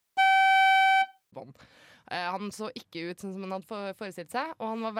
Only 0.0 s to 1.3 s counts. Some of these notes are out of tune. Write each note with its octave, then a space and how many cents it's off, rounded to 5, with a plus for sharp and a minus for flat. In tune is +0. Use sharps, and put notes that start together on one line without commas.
G5 -35